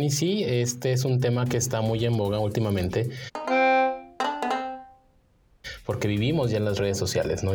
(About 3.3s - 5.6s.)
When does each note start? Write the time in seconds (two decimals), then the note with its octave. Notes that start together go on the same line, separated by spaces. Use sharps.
3.35 D#4
3.47 C4 F4
4.20 C4
4.24 D4
4.42 B3
4.50 C4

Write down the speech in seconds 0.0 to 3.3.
Y sí, este es un tema que está muy en boga últimamente,